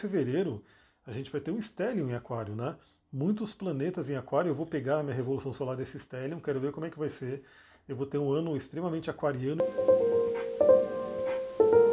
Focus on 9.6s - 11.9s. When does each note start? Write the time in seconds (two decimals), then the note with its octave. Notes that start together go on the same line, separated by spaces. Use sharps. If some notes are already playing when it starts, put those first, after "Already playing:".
Already playing: C5
9.78 C5
9.88 C5
10.00 A#4
10.12 A#4
10.61 D5
10.69 C5
11.60 A4
11.73 A#4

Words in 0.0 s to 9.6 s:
fevereiro, a gente vai ter um Stellium em aquário, né? Muitos planetas em aquário, eu vou pegar a minha revolução solar desse Stellium, quero ver como é que vai ser. Eu vou ter um ano extremamente aquariano